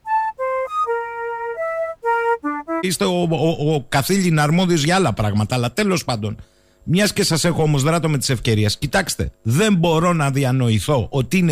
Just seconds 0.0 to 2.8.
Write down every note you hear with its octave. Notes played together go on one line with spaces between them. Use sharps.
A5
C5
D#6
A#4
E5
A#4
D4
E4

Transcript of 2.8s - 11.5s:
είστε ο, ο, ο καθήλυνα αρμόδιος για άλλα πράγματα. Αλλά τέλος πάντων, μιας και σας έχω όμως δράτω με τη ευκαιρία, κοιτάξτε, δεν μπορώ να διανοηθώ ότι είναι